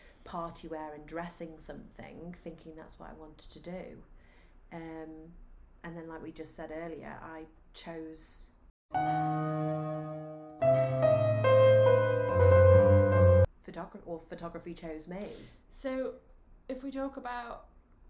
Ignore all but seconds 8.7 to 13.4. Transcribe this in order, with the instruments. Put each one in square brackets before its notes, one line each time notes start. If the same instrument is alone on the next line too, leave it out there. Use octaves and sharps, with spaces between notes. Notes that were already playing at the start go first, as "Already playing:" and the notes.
[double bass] D#3 [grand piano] F#5
[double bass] C3 [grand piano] E5
[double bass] A2 [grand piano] D#5
[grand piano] C5
B4
[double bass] F#2 [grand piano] C5
[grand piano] B4
C5
[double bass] G2
[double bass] F#2 [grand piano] C5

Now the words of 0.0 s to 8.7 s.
party wear and dressing something, thinking that's what I wanted to do. Um, and then, like we just said earlier, I chose